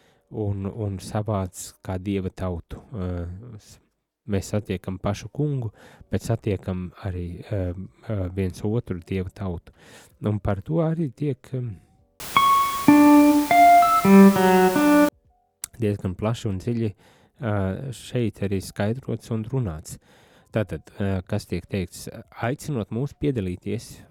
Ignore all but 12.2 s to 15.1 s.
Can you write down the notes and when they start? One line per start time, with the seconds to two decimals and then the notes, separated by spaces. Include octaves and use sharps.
12.37 C#6
12.88 D4
13.51 F5
13.82 E6
14.05 G3
14.36 F#3
14.76 D4